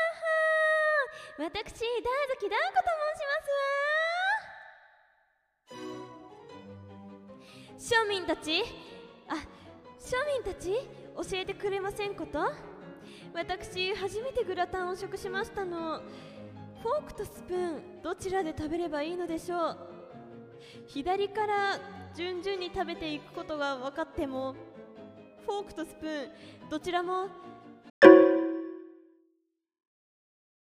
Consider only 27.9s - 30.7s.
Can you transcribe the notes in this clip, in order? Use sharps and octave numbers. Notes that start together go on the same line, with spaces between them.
E4 F#4 C5 C#5 A6